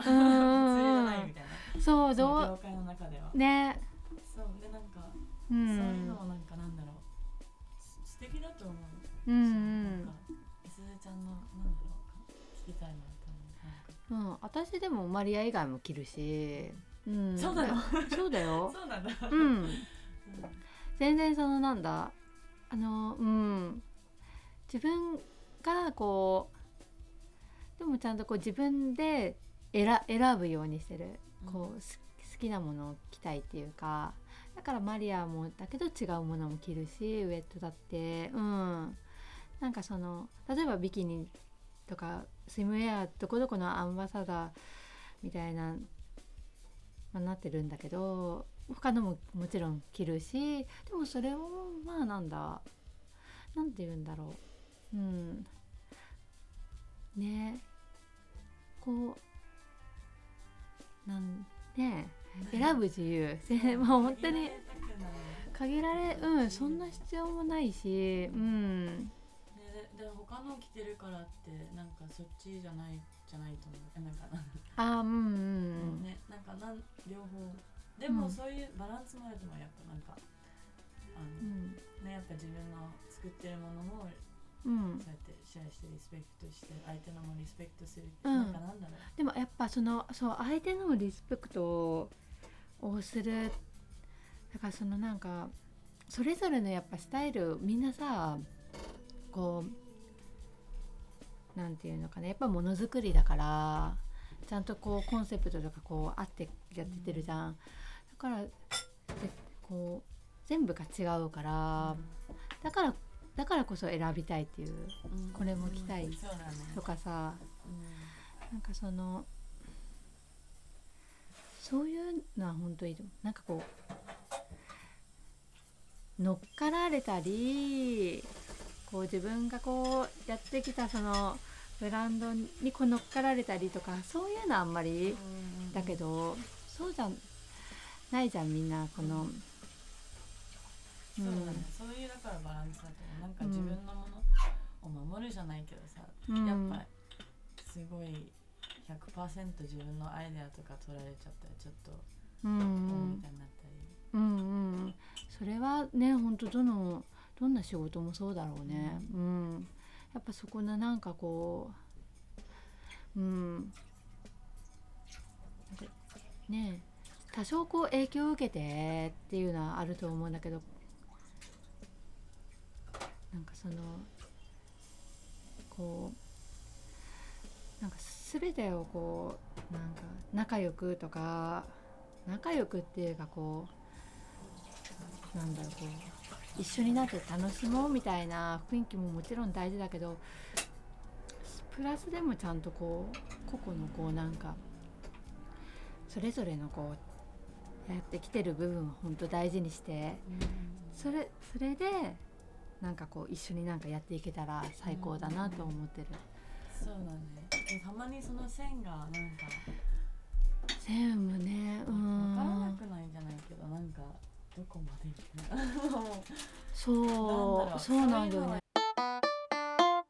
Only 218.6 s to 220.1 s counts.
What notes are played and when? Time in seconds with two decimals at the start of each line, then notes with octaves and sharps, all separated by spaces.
218.76 A4
218.97 B3
219.23 D5
219.52 D4
219.79 F4